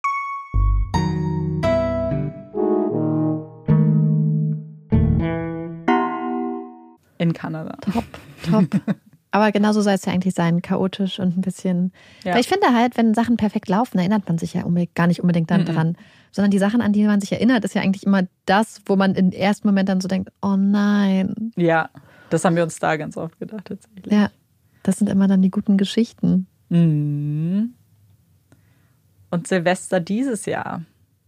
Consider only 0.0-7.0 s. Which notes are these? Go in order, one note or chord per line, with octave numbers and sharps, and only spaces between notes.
C#6
G1
F2 D#3 F#3 A#5
C2 G2 B3 E4 E5
B1 D3 G3
G#3 A3 D#4 E4 F#4 G#4
A#2 D#3
D#3 G#3 A3
F1 D#2 A#2 A3
E3
B3 E4 G4 F#5 A#5 C6